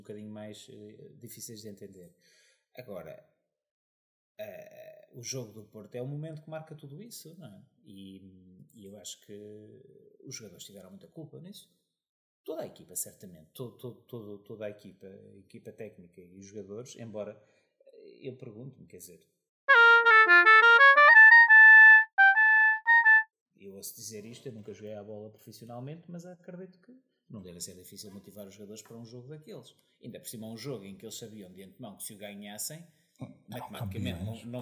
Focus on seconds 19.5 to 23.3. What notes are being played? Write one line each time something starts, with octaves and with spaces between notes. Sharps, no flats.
C#5
A#4
A#4
A4
F4
A4
A#4
C#5
D5
A#5
A5
A#5
A5
G5
A5
A#5
A5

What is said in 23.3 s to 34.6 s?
eu ouço dizer isto, eu nunca joguei a bola profissionalmente, mas acredito que não deve ser difícil motivar os jogadores para um jogo daqueles. Ainda por cima, um jogo em que eles sabiam de antemão que se o ganhassem, matematicamente não, não